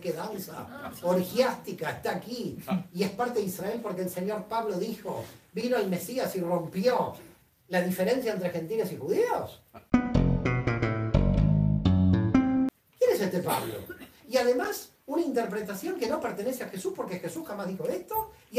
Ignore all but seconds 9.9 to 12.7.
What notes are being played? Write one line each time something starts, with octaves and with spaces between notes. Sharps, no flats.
B3
F1
B2
A#2
A2
F#1
G#1
F#2
A2
C4